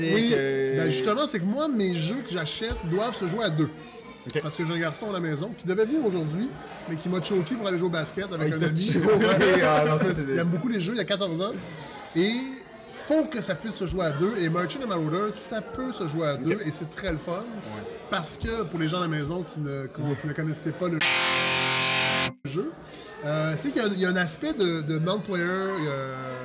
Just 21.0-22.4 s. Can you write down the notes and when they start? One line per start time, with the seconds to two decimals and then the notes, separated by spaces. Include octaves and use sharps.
21.02 C3 F3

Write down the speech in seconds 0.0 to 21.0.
Oui, euh, ben justement, c'est que moi, mes jeux que j'achète doivent se jouer à deux. Parce que j'ai un garçon à la maison qui devait venir aujourd'hui, mais qui m'a choqué pour aller jouer au basket avec Ah, un il ami. Ah, des- aime beaucoup les jeux, il a 14 ans. Et faut que ça puisse se jouer à deux. Et Merchant et Marauder, ça peut se jouer à deux et c'est très le fun. Parce que pour les gens à la maison qui ne, qui ne connaissaient pas le